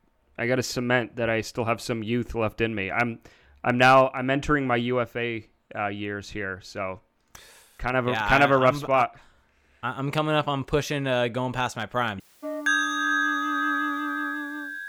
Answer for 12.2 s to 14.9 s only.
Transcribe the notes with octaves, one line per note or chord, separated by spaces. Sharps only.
D4 D#5
D#6 G6 G#6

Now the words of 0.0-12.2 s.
I gotta cement that I still have some youth left in me. I'm I'm now I'm entering my UFA uh, years here, so kind of a Yeah, kind of a rough I'm- spot. I'm coming up. I'm pushing, uh, going past my prime.